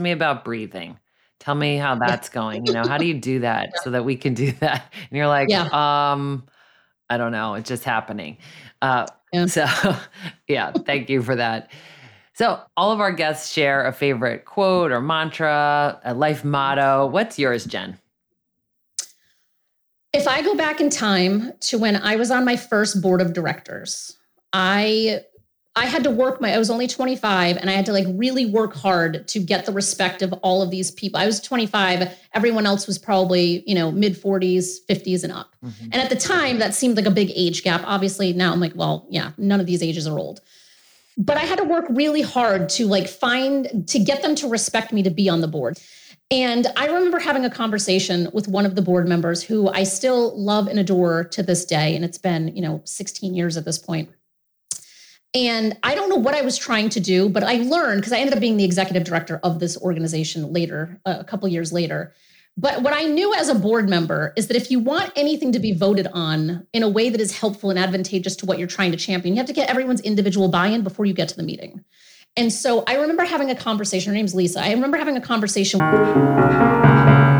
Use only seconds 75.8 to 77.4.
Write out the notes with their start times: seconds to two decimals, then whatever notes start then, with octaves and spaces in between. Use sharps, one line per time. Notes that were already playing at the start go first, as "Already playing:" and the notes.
Already playing: D#3
75.92 G#3
76.15 C#3
76.37 B1
76.60 A#3
76.84 C#2
77.07 C#2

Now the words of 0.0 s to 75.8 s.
me about breathing. Tell me how that's going. You know, how do you do that so that we can do that? And you're like, Yeah. um, I don't know. It's just happening. Uh, Yeah. So, yeah, thank you for that. So, all of our guests share a favorite quote or mantra, a life motto. What's yours, Jenn? If I go back in time to when I was on my first board of directors, I I had to work my I was only 25 and I had to like really work hard to get the respect of all of these people. I was 25, everyone else was probably, you know, mid 40s, 50s and up. Mm-hmm. And at the time that seemed like a big age gap. Obviously now I'm like, well, yeah, none of these ages are old. But I had to work really hard to like find to get them to respect me to be on the board. And I remember having a conversation with one of the board members who I still love and adore to this day. And it's been, you know, 16 years at this point. And I don't know what I was trying to do, but I learned because I ended up being the executive director of this organization later, uh, a couple years later. But what I knew as a board member is that if you want anything to be voted on in a way that is helpful and advantageous to what you're trying to champion, you have to get everyone's individual buy in before you get to the meeting. And so I remember having a conversation. Her name's Lisa. I remember having a conversation